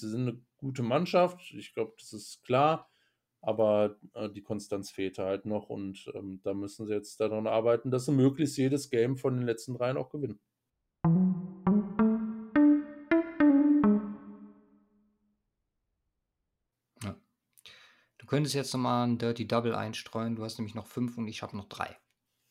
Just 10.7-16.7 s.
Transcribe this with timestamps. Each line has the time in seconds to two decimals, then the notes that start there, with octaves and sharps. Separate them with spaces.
11.04 E3
11.15 F#3
11.67 F#3
11.72 G#3
11.99 A3
12.56 D4
13.11 E4
13.40 D4
13.50 C#4
13.60 D4
13.84 G#3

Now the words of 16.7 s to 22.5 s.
Ja. Du könntest jetzt nochmal ein Dirty Double einstreuen. Du hast nämlich noch fünf und ich habe noch drei.